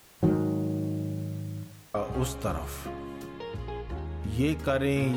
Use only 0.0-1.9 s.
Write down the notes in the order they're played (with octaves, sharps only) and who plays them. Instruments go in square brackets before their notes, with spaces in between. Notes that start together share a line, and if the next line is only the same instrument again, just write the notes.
[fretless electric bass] G#2 D#3 F#3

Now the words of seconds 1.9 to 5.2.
उस तरफ़। ये करें